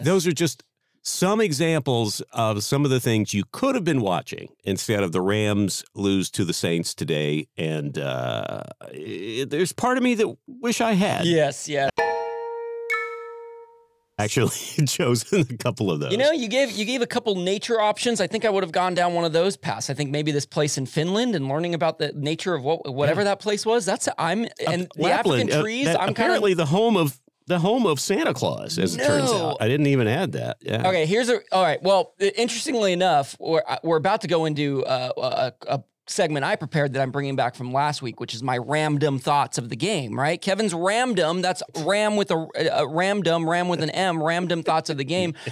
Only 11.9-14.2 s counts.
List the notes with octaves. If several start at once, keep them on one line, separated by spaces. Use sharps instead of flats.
A#4 E5 G#5 A6
E6 A6 C#7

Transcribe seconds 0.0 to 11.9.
those are just some examples of some of the things you could have been watching instead of the Rams lose to the Saints today. And uh, there's part of me that wish I had Yes, yes.